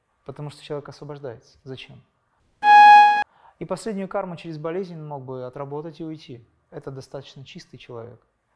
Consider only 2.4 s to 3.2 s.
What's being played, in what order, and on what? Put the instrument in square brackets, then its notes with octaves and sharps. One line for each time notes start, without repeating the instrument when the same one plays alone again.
[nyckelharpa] G#5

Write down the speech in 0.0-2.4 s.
потому что человек освобождается. Зачем?